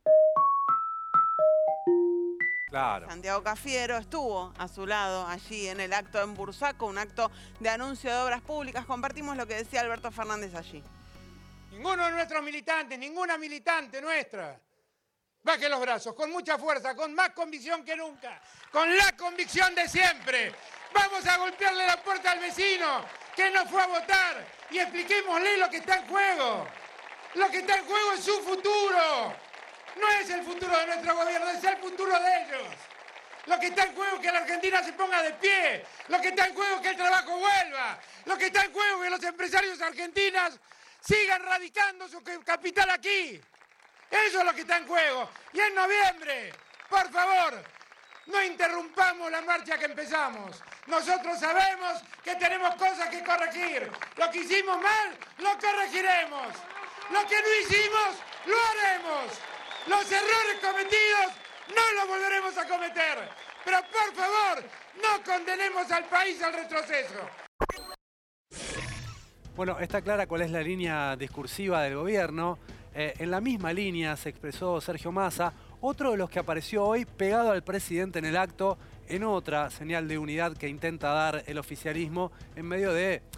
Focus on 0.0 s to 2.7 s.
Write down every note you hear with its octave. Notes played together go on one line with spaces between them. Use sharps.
D#5
C#6
E6
E6
D#5
G5
F4
B6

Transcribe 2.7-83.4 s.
Claro. Santiago Cafiero estuvo a su lado allí en el acto en Bursaco, un acto de anuncio de obras públicas. Compartimos lo que decía Alberto Fernández allí. Ninguno de nuestros militantes, ninguna militante nuestra, baje los brazos, con mucha fuerza, con más convicción que nunca, con la convicción de siempre. Vamos a golpearle la puerta al vecino que no fue a votar y expliquémosle lo que está en juego. Lo que está en juego es su futuro. No es el futuro de nuestro gobierno, es el futuro de ellos. Lo que está en juego es que la Argentina se ponga de pie. Lo que está en juego es que el trabajo vuelva. Lo que está en juego es que los empresarios argentinos sigan radicando su capital aquí. Eso es lo que está en juego. Y en noviembre, por favor, no interrumpamos la marcha que empezamos. Nosotros sabemos que tenemos cosas que corregir. Lo que hicimos mal, lo corregiremos. Lo que no hicimos, lo haremos. Los errores cometidos, no los volveremos a cometer. Pero por favor, no condenemos al país al retroceso. Bueno, está clara cuál es la línea discursiva del gobierno. Eh, en la misma línea se expresó Sergio Massa, otro de los que apareció hoy pegado al presidente en el acto, en otra señal de unidad que intenta dar el oficialismo en medio de